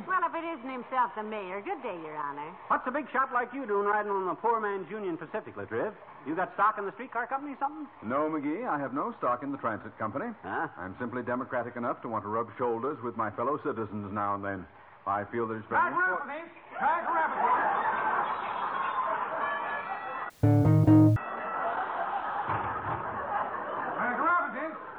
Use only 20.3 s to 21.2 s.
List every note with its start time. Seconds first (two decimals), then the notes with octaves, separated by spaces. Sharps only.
20.43 A2 D3 D4
20.65 A2 D#3 D#4
20.87 A2 D#3 D#4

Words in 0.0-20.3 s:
Well, if it isn't himself, the mayor. Good day, Your Honor. What's a big shot like you doing riding on the poor man's Union Pacific, La Triv? You got stock in the streetcar company, something? No, McGee, I have no stock in the transit company. Huh? I'm simply democratic enough to want to rub shoulders with my fellow citizens now and then. I feel that it's very Track important. rapidly. Track rapidly.